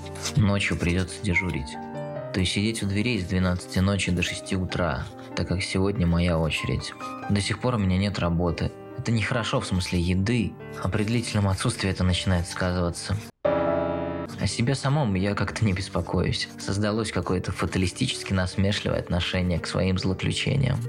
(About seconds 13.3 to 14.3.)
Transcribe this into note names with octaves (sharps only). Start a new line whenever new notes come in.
F2 C#3 E3 D5
E5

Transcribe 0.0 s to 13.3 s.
Ночью придется дежурить. То есть сидеть у дверей с 12 ночи до 6 утра, так как сегодня моя очередь. До сих пор у меня нет работы. Это нехорошо в смысле еды, а при длительном отсутствии это начинает сказываться.